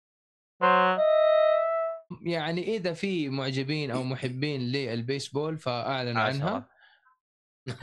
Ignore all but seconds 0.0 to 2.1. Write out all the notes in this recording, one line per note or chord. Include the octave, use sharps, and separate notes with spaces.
F#3 C5
D#5 E5